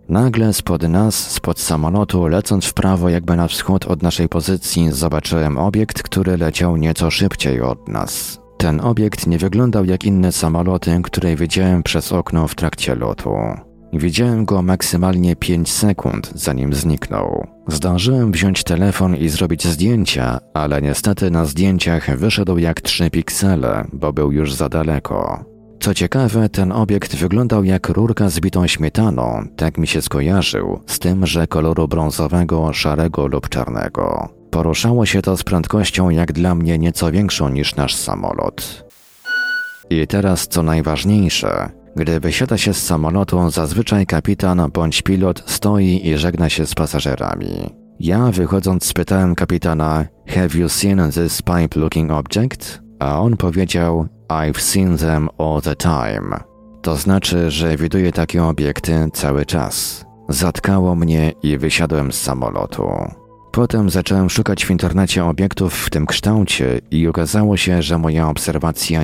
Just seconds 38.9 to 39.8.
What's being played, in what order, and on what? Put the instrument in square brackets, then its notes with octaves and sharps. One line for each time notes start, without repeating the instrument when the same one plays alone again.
[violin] F#6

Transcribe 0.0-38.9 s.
Nagle spod nas, spod samolotu, lecąc w prawo jakby na wschód od naszej pozycji, zobaczyłem obiekt, który leciał nieco szybciej od nas. Ten obiekt nie wyglądał jak inne samoloty, które widziałem przez okno w trakcie lotu. Widziałem go maksymalnie 5 sekund, zanim zniknął. Zdążyłem wziąć telefon i zrobić zdjęcia, ale niestety na zdjęciach wyszedł jak 3 piksele, bo był już za daleko. Co ciekawe, ten obiekt wyglądał jak rurka z bitą śmietaną, tak mi się skojarzył, z tym, że koloru brązowego, szarego lub czarnego. Poruszało się to z prędkością jak dla mnie nieco większą niż nasz samolot.